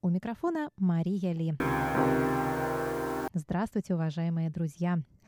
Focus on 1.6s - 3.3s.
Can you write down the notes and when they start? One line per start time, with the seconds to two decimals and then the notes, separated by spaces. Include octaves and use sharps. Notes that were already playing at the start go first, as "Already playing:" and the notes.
Already playing: C#2 C3 D#3
1.95 C#2 C3 D#3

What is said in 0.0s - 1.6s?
У микрофона Мария Ли.